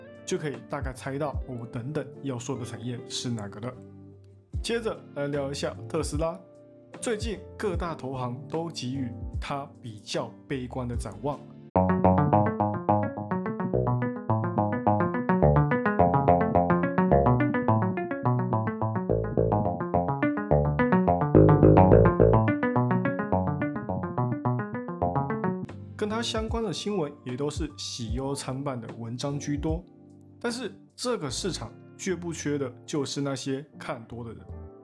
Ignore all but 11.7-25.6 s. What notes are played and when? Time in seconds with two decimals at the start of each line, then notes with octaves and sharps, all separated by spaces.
11.76 F#2
11.89 F#3
12.04 F#2
12.18 D3
12.33 G#2
12.46 A3
12.60 G#2
12.74 F3
12.89 G#2
13.03 C#4
13.17 G#2
13.31 F#3
13.46 A3
13.60 F#3
13.74 B1
13.87 B2
14.02 B3
14.16 G#3
14.30 A2
14.44 F3
14.58 G#2
14.73 B3
14.87 G#2
15.00 F3
15.14 B3
15.29 F#3
15.43 D2
15.56 D3
15.71 B3
15.86 G#3
15.99 F2
16.14 C#3
16.28 F2
16.41 A3
16.55 F2
16.70 F3
16.83 C#4
16.98 F#3
17.12 C#2
17.26 B2
17.40 D4
17.54 B3
17.68 A2
17.82 F#3
17.97 F4
18.11 C#4
18.25 B2
18.39 F#3
18.53 A2
18.67 A3
18.82 A2
18.96 F#3
19.10 A1
19.24 G#3
19.37 A1
19.52 G#2
19.65 F2
19.80 F3
19.94 F2
20.08 C#3
20.23 D4
20.37 G#3
20.51 D2
20.65 D3
20.79 B3
20.92 F#3
21.08 F2
21.21 D3
21.35 G#1
21.49 D3
21.63 G#1
21.77 F#2
21.92 A1
22.05 F3
22.20 A1
22.33 A2
22.48 D4
22.63 B3
22.76 B2
22.91 F#3
23.05 C#4
23.19 G#3
23.32 F#2
23.47 D3
23.62 D4
23.76 G#3
23.89 F#2
24.03 F3
24.18 B2
24.32 D4
24.45 B2
24.59 G#3
24.74 B3
24.88 F3
25.02 F2
25.16 C#3
25.30 A3
25.44 F#3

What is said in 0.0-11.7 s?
就可以大概猜到我等等要说的产业是哪个了。接着来聊一下特斯拉，最近各大投行都给予它比较悲观的展望，